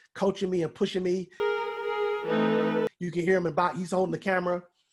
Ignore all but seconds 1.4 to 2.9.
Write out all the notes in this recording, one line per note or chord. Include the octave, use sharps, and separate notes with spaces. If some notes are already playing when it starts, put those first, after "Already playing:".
Already playing: G#4 A#4
G#4 A#4
E3 A3 C4 D#4 A4 B4